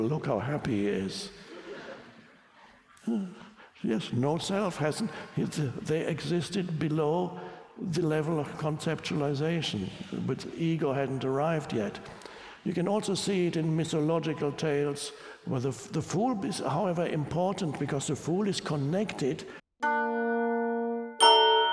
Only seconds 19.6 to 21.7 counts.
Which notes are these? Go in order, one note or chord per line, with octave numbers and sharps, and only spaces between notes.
A#3 D4
F#3 D4 A4 E5 A#5 G7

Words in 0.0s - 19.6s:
look how happy he is. Yes, no self hasn't, they existed below the level of conceptualization, but ego hadn't arrived yet. You can also see it in mythological tales where the, the fool is, however, important because the fool is connected